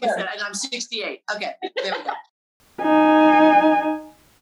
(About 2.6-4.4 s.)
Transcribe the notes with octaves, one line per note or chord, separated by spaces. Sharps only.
D#4 G#5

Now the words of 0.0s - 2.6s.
I said, and I'm 68. Okay, there we go.